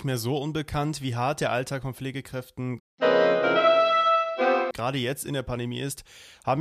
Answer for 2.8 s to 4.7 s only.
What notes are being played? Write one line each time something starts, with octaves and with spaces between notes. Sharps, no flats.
C#3 F3 A#3 C4 B4 D#5
A#2 C#3 F3 C4 E4 A#4
E5
B3 C4 F4 G4 C5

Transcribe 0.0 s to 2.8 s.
mehr so unbekannt, wie hart der Alltag von Pflegekräften